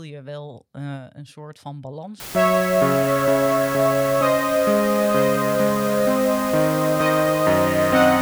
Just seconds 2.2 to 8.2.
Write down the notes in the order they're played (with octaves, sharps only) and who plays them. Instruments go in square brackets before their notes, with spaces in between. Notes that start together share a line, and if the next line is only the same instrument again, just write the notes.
[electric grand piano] F#3 [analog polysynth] C#5 E5
[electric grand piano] C#3
C#3
C#3
[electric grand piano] C#4 [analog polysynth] C5 D#5
[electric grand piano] G#3
[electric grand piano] C#3 [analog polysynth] C5 D#5
[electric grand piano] G#3
C4
D#3
[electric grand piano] D#3 [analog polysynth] C5 D#5
[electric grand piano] F#2
[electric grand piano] C4 [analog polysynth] D#5 F#5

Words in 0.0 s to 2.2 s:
je wel uh, een soort van balans